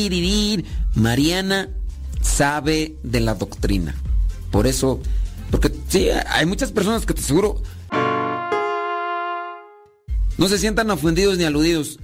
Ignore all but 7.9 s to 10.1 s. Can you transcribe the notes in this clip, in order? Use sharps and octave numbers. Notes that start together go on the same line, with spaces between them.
G2 B2 D3 F4
G#4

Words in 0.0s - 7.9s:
Mariana sabe de la doctrina. Por eso, porque sí, hay muchas personas que te aseguro